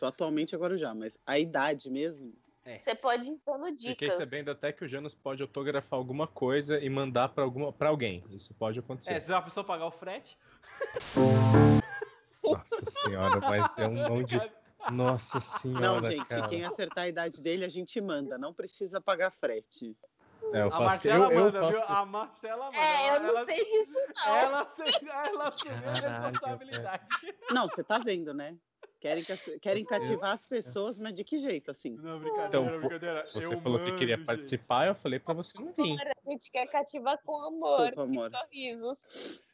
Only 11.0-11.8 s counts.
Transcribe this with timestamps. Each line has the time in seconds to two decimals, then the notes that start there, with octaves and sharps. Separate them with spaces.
11.17 A2 C3 A3 C4
11.54 D2 D3